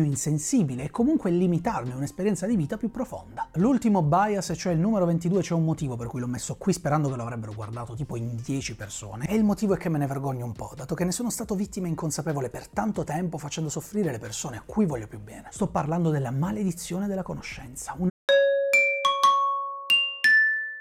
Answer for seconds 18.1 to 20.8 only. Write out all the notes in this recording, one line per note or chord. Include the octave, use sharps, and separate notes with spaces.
C#5
D7
C#6
C#6
F7
A6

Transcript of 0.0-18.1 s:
insensibile e comunque limitarne un'esperienza di vita più profonda. L'ultimo bias, cioè il numero 22, c'è un motivo per cui l'ho messo qui sperando che lo avrebbero guardato tipo in 10 persone e il motivo è che me ne vergogno un po', dato che ne sono stato vittima inconsapevole per tanto tempo facendo soffrire le persone a cui voglio più bene. Sto parlando della maledizione della conoscenza, un